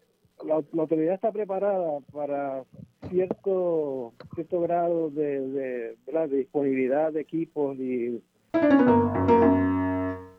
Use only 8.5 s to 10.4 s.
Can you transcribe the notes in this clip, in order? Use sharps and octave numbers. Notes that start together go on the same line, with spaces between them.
E4
D4
C#4
B3
G1 A#3
F#2
A#3
F#2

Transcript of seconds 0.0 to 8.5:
la, autoridad está preparada para cierto cierto grado de, de, disponibilidad de equipos y,